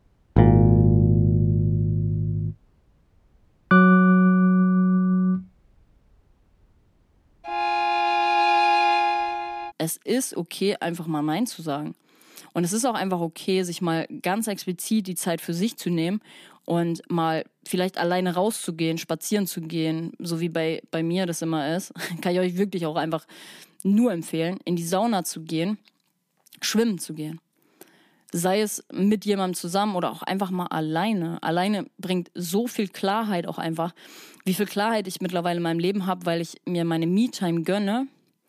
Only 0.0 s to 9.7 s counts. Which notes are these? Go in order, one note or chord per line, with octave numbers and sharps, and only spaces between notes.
G#1 A#2
F#3 D6 F#6
F4 G#5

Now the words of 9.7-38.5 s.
Es ist okay, einfach mal Nein zu sagen. Und es ist auch einfach okay, sich mal ganz explizit die Zeit für sich zu nehmen und mal vielleicht alleine rauszugehen, spazieren zu gehen, so wie bei, bei mir das immer ist. Kann ich euch wirklich auch einfach nur empfehlen, in die Sauna zu gehen, schwimmen zu gehen. Sei es mit jemandem zusammen oder auch einfach mal alleine. Alleine bringt so viel Klarheit auch einfach. Wie viel Klarheit ich mittlerweile in meinem Leben habe, weil ich mir meine Me-Time gönne